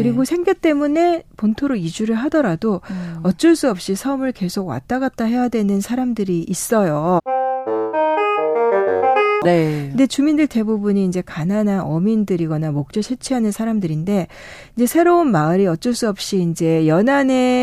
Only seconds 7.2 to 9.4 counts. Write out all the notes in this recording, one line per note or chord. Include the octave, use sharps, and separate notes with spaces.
C4
A2
D#4
G#4
D#3
A#3
G3
F#2
C4
G#4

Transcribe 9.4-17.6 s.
네. 근데 주민들 대부분이 이제 가난한 어민들이거나 목조 채취하는 사람들인데 이제 새로운 마을이 어쩔 수 없이 이제 연안